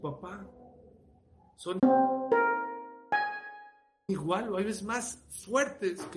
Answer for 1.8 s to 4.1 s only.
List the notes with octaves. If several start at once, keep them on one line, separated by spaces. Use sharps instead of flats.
C4
A#4
G#5